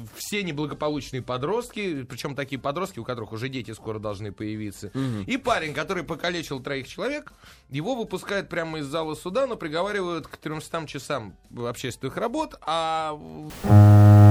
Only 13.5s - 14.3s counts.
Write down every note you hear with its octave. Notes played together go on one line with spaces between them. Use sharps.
G#2